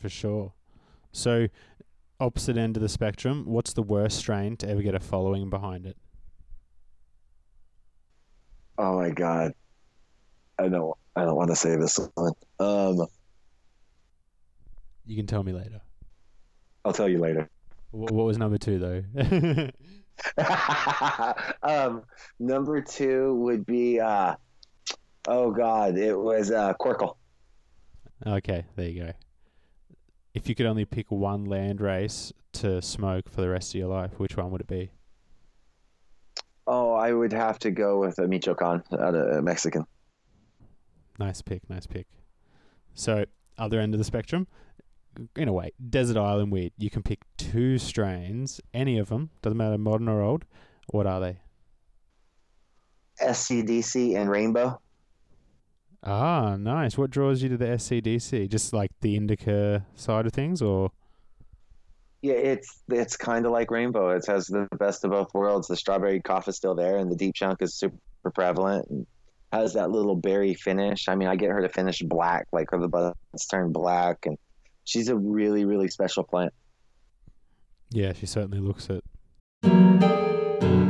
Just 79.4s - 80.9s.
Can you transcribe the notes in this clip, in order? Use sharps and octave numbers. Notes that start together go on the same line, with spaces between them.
E3 F#3 G3 A#3
G#4 A4 D5 G5
F#2 B2 D3 C#4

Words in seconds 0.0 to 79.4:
for sure. So, opposite end of the spectrum, what's the worst strain to ever get a following behind it? Oh my god. I don't I don't want to say this one. Um You can tell me later. I'll tell you later. What, what was number 2 though? um number 2 would be uh oh god, it was uh Querkle. Okay, there you go. If you could only pick one land race to smoke for the rest of your life, which one would it be? Oh, I would have to go with a Michoacan, uh, Mexican. Nice pick, nice pick. So, other end of the spectrum, in a way, desert island weed. You can pick two strains, any of them, doesn't matter modern or old. What are they? SCDC and Rainbow. Ah, nice. What draws you to the SCDC? Just like the indica side of things, or Yeah, it's it's kind of like Rainbow. It has the best of both worlds. The strawberry cough is still there, and the deep chunk is super prevalent. And has that little berry finish. I mean, I get her to finish black, like her the buds turn black, and she's a really really special plant. yeah, she certainly looks it.